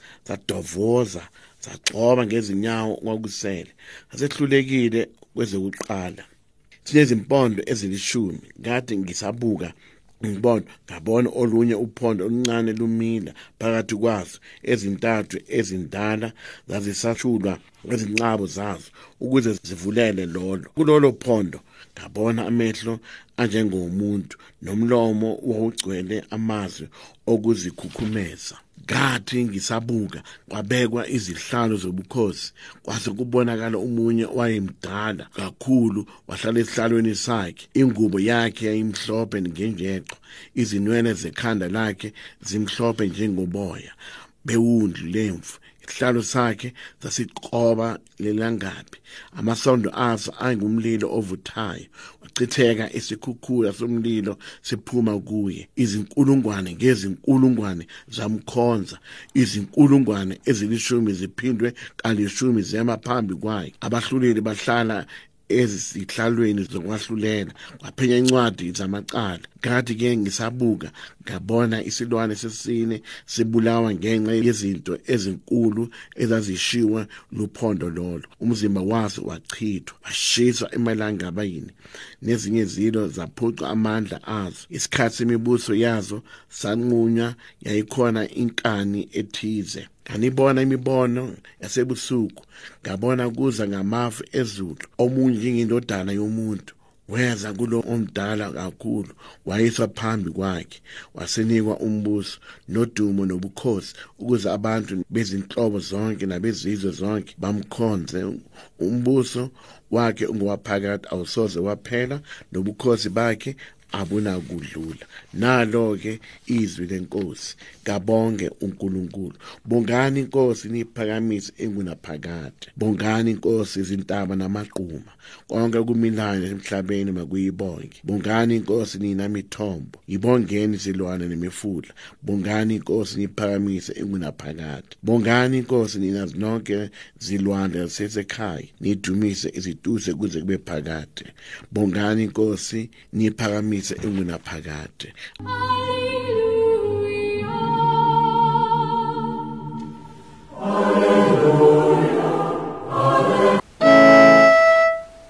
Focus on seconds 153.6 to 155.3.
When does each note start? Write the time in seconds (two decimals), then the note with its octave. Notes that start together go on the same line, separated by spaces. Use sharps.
153.82 C#3 E3 A3 C#4 E5